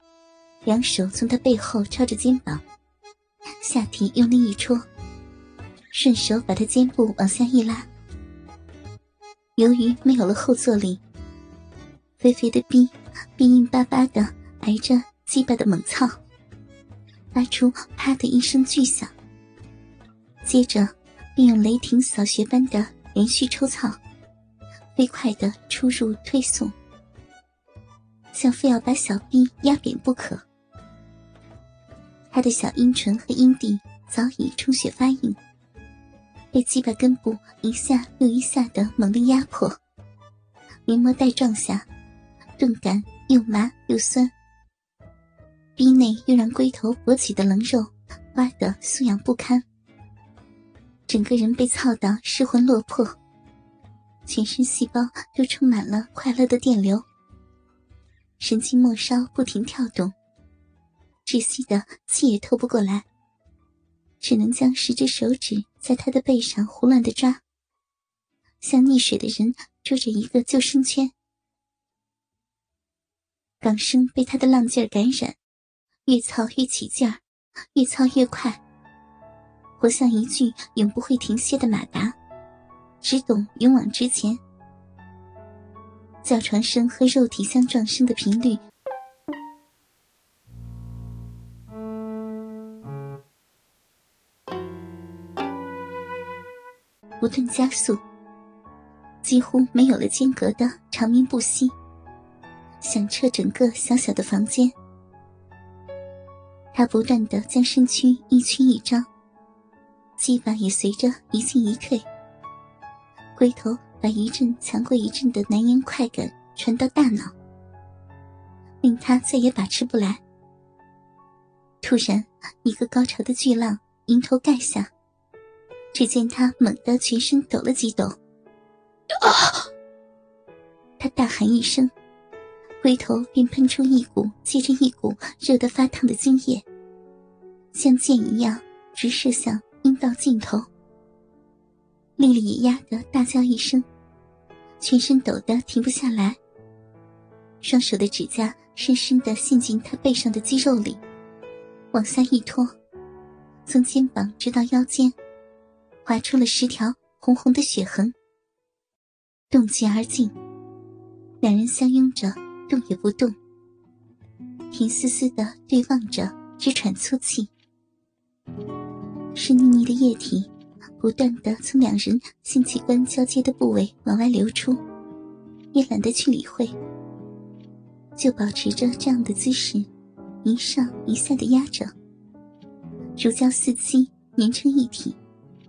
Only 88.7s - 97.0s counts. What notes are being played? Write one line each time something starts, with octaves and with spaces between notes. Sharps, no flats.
C5 G5
D4 A#5
A#1
A3
C#3
F#2 F3 E4 F#4 C5
C#4 D4 G4 B4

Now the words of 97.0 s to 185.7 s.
不断加速，几乎没有了间隔的长鸣不息，响彻整个小小的房间。他不断的将身躯一曲一张。鸡巴也随着一进一退，龟头把一阵强过一阵的难言快感传到大脑，令他再也把持不来。突然，一个高潮的巨浪迎头盖下，只见他猛地全身抖了几抖，啊！他大喊一声，回头便喷出一股接着一股热得发烫的精液，像箭一样直射向。阴道尽头，丽丽也压得大叫一声，全身抖得停不下来，双手的指甲深深的陷进他背上的肌肉里，往下一拖，从肩膀直到腰间，划出了十条红红的血痕。动极而尽，两人相拥着，动也不动，甜丝丝的对望着，直喘粗气。湿腻腻的液体不断的从两人性器官交接的部位往外流出，也懒得去理会。就保持着这样的姿势，一上一下的压着，如胶似漆，粘成一体。